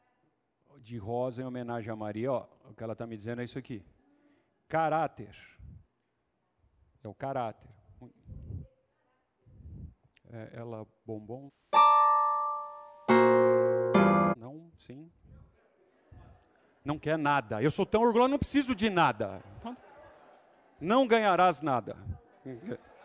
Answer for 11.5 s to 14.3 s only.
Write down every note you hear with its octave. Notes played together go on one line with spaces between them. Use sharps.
D5 A5 A#5 D6
A#2 F#4 C5 A#5
E2 G2 F4 D5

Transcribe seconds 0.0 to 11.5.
de rosa em homenagem a Maria. Ó, o que ela está me dizendo é isso aqui. Caráter. É o caráter. É, ela, bombom?